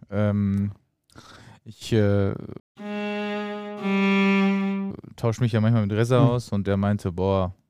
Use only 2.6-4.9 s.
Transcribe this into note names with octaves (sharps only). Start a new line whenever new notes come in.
G#3
G3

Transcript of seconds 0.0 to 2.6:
Ähm, ich äh,